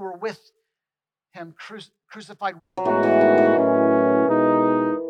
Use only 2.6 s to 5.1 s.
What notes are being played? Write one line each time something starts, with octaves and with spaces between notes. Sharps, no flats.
F#3
A2 E3 G#3 B3 F#4
E3
D#3
E3
A2 F#3 C#4
B2 G#3 D#4